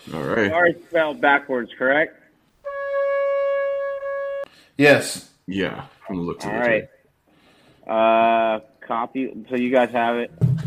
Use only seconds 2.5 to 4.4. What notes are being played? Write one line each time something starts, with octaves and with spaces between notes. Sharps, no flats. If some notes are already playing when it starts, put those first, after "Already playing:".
C#5
C#5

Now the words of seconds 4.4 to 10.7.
yes. Yeah. From the look to All the right. Uh, copy. So you guys have it.